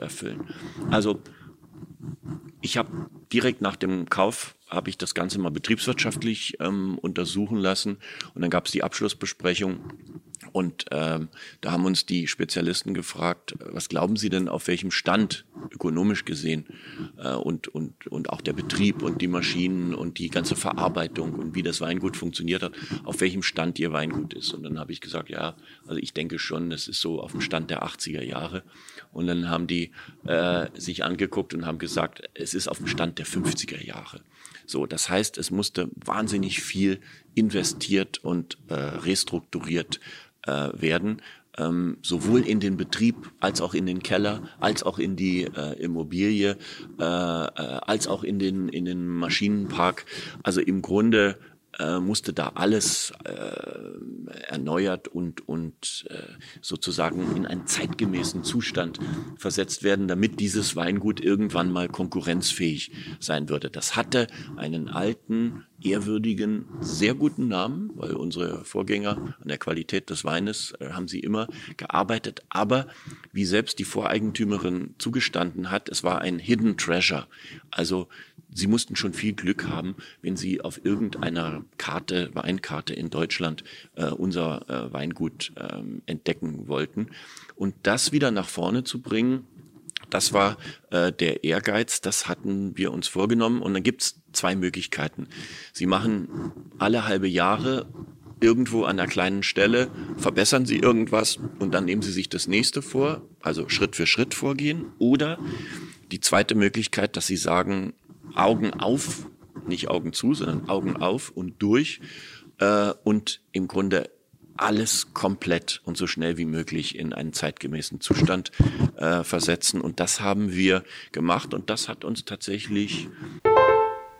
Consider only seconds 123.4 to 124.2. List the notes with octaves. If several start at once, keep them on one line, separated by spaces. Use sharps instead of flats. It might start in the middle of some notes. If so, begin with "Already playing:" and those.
A4
C5
A4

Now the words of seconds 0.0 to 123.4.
erfüllen. Also ich habe direkt nach dem Kauf habe ich das Ganze mal betriebswirtschaftlich ähm, untersuchen lassen und dann gab es die Abschlussbesprechung und ähm, da haben uns die Spezialisten gefragt, was glauben Sie denn, auf welchem Stand ökonomisch gesehen äh, und, und, und auch der Betrieb und die Maschinen und die ganze Verarbeitung und wie das Weingut funktioniert hat, auf welchem Stand Ihr Weingut ist. Und dann habe ich gesagt, ja, also ich denke schon, das ist so auf dem Stand der 80er Jahre. Und dann haben die äh, sich angeguckt und haben gesagt, es ist auf dem Stand der 50er Jahre. So, das heißt, es musste wahnsinnig viel investiert und äh, restrukturiert äh, werden, ähm, sowohl in den Betrieb als auch in den Keller, als auch in die äh, Immobilie, äh, äh, als auch in den in den Maschinenpark. Also im Grunde äh, musste da alles äh, erneuert und, und äh, sozusagen in einen zeitgemäßen Zustand versetzt werden, damit dieses Weingut irgendwann mal konkurrenzfähig sein würde. Das hatte einen alten, ehrwürdigen, sehr guten Namen, weil unsere Vorgänger an der Qualität des Weines äh, haben sie immer gearbeitet. Aber wie selbst die Voreigentümerin zugestanden hat, es war ein Hidden Treasure. Also Sie mussten schon viel Glück haben, wenn Sie auf irgendeiner Karte, Weinkarte in Deutschland äh, unser äh, Weingut ähm, entdecken wollten. Und das wieder nach vorne zu bringen, das war äh, der Ehrgeiz, das hatten wir uns vorgenommen. Und dann gibt's zwei Möglichkeiten. Sie machen alle halbe Jahre irgendwo an einer kleinen Stelle, verbessern Sie irgendwas und dann nehmen Sie sich das nächste vor, also Schritt für Schritt vorgehen. Oder die zweite Möglichkeit, dass Sie sagen, Augen auf, nicht Augen zu, sondern Augen auf und durch äh, und im Grunde alles komplett und so schnell wie möglich in einen zeitgemäßen Zustand äh, versetzen. Und das haben wir gemacht und das hat uns tatsächlich,